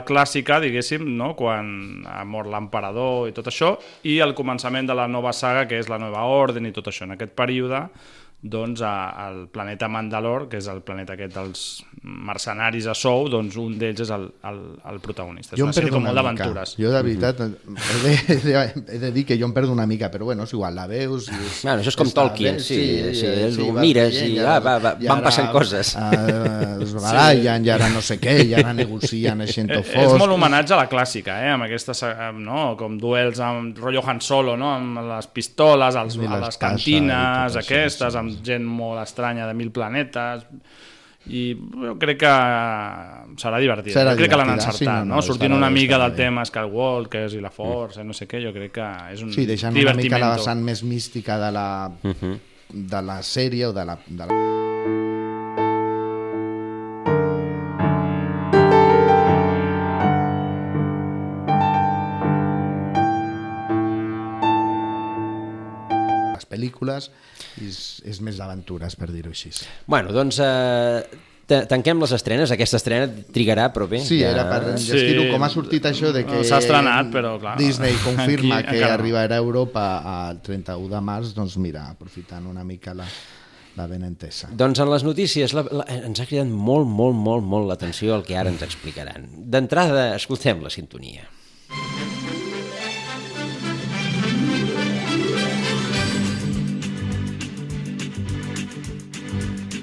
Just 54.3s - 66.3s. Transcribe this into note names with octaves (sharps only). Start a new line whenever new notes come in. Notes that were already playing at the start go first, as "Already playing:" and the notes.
Already playing: A2 A4
A2
A2 A4
A2
F#2 D3 A#4
F#2 D3
F#2 D3 G4
A4
A#4
G5
F#2 D3
G2 D3 F#5
G2 D3
G2 D3 G5
A5
G5
G2 D3
A2 G5
A2
A2 A5
A2
A2 G5
G5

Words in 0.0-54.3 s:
clàssica, diguéssim, no? quan ha mort l'emperador i tot això, i el començament de la nova saga, que és la nova orden i tot això. En aquest període, doncs, a, al planeta Mandalor, que és el planeta aquest dels mercenaris a sou, doncs un d'ells és el, el, el protagonista. És Jo em una sèrie com molt d'aventures. Jo, de veritat, he de, he, de, he de dir que jo em perdo una mica, però bueno, és igual, la veus... I és, Bueno, això és com està Tolkien, bé, sí, sí, eh, ho vas mires veient, i, ah, va, va, i van ara, passant coses. Eh, es barallen, i ara no sé què, i ara negocien així Eh, fosc. és molt homenatge a la clàssica, eh? amb aquestes, eh, no? com duels amb rotllo Han Solo, no? amb les pistoles, als, I a les i cantines, aquestes, sí, gent molt estranya de mil planetes i jo crec que serà divertida. Serà jo crec que l'han encertat, sí, no, no, no, Sortint una mica del bé. tema Skywalkers i la Força, no sé què, jo crec que és un Sí, deixant una mica la vessant més mística de la, de la sèrie o de, la, de